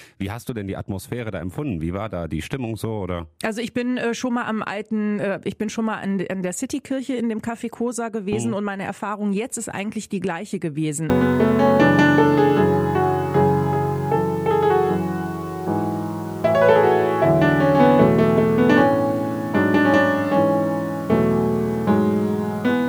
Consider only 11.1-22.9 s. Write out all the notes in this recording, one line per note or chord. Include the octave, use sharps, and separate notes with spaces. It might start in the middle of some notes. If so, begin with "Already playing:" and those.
Already playing: F#2 C#3 F#3 B3
B3
A3
C#4
F#2 C#3 E3 D4
D4
A4
G#4
F#2 C#3 E3 G#4
F#4
F#2 C#3 E3 G#4
G#4
F#2 E3 A4
A4
G#4
G#4
F#4
F#2 E3
G#2 E3
A2 E3 E4
C#5
B4
A4
G#4
F#4
E2 D3 F#3 E4
D4
C#4
C#4
B3
E2 B2 F#3 A3
A3
A3
B3
D4
A2 E3 C#4
G#2 F#3 D4
D4
C#4
D4
G#2 E3 C#4
E2 B2 F#3 A3
G#2 F#3 G#3
E3 B3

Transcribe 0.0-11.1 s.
Wie hast du denn die Atmosphäre da empfunden? Wie war da die Stimmung so? Oder? Also ich bin äh, schon mal am alten, äh, ich bin schon mal an, an der Citykirche in dem Café Cosa gewesen mhm. und meine Erfahrung jetzt ist eigentlich die gleiche gewesen.